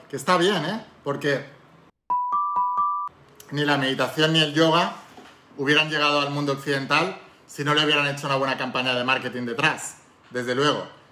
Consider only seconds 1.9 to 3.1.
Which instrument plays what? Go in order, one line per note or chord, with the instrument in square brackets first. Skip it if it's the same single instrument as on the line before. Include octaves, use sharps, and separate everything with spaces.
[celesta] B5
D6
B5
D6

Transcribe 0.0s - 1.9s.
Que está bien, ¿eh? Porque